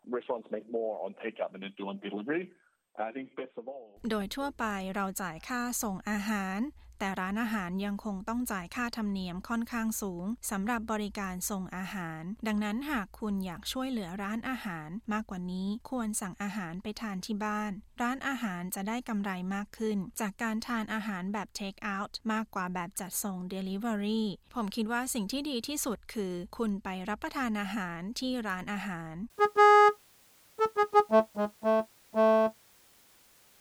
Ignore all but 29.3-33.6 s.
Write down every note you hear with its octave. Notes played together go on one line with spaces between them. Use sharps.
G#4
G#4
A4
G#4
G#4
A3
G#3
A3
A3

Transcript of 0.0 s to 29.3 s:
Restaurants make more on takeout than they do on delivery. And I think best of all, โดยทั่วไปเราจ่ายค่าส่งอาหาร แต่ร้านอาหารยังคงต้องจ่ายค่าธรรมเนียมค่อนข้างสูงสำหรับบริการส่งอาหาร ดังนั้นหากคุณอยากช่วยเหลือร้านอาหารมากกว่านี้ควรสั่งอาหารไปทานที่บ้าน ร้านอาหารจะได้กำไรมากขึ้น จากการทานอาหารแบบ take out มากกว่าแบบจัดส่ง delivery ผมคิดว่าสิ่งที่ดีที่สุดคือ คุณไปรับประทานอาหารที่ร้านอาหาร